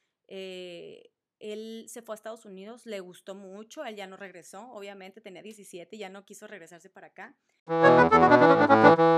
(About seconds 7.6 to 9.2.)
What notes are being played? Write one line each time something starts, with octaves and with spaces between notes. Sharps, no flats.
E3
B2 C#5
E2 B4
E2 A4
F#4
B2 D4
E3 D4
C#4
A2
D4
A2 C#4
E3 D4
E3